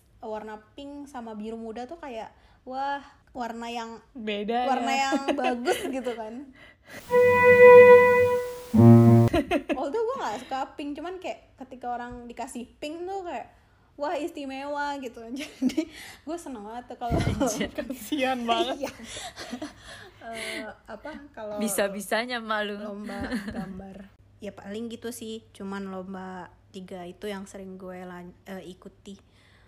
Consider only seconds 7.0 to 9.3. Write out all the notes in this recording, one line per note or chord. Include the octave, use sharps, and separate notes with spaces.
B4
A#2